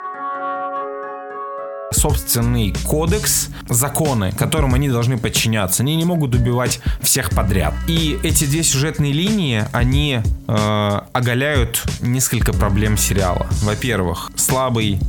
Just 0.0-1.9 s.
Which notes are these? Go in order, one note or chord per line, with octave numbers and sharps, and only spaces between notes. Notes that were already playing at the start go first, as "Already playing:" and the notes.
Already playing: F#4 G#4
C#4
F#4
F#4
G#4
G#4
C#5
E5